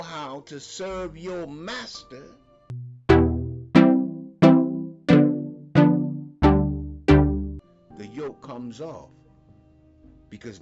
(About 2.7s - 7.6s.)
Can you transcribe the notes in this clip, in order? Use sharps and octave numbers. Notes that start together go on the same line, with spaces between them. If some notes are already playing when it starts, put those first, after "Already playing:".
Already playing: B2
E2 B2 B3 E4 G4
E3 G3 C4 E4
E3 G3 C4 E4
D3 F3 B3 D4
D3 F3 B3 D4
D2 D3 G3 D4 G4
D2 D3 G3 D4 G4